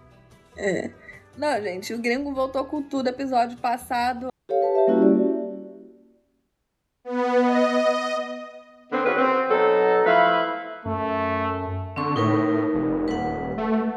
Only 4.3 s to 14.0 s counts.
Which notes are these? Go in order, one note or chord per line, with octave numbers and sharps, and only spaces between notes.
G4 A4 C#5 F5
G4 B4 A5
G4 E5
G3 A#3 C#4 E4 F#4 G4
D5
B3
D#5
D3 B3 C4
D#3 C#4 F#4 G#4 B4
C4
B2 F#3 D#4 A4
F3 A3 E4 B4 F5
F#2 A3
D3 C4 C#6
A2 D#4 A#4 B4
F1
D#1 B4 F#5
A3